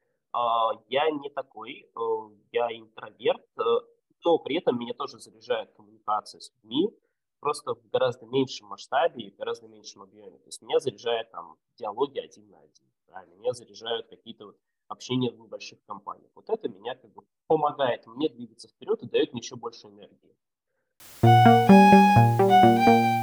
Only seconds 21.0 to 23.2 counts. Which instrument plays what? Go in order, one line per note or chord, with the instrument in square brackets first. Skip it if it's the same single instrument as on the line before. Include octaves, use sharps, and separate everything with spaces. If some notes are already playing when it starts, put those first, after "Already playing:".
[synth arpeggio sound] A#2 [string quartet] F#5
[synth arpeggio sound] A#3
[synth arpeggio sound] G3 [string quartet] G#5
[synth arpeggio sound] G3
A#2
G3
[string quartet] F#5
[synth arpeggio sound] A#2
[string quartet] G5
[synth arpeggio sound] A#2